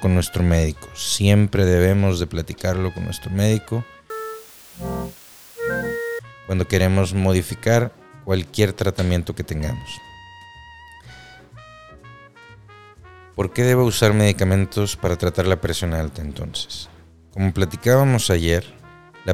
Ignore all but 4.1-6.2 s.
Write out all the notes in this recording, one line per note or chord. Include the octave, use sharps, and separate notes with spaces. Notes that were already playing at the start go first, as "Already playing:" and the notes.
Already playing: A4
C2 C3 F3 A#3
C2 C3 F3 A#3 A#4
C5
A#4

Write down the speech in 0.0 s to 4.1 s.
con nuestro médico. Siempre debemos de platicarlo con nuestro médico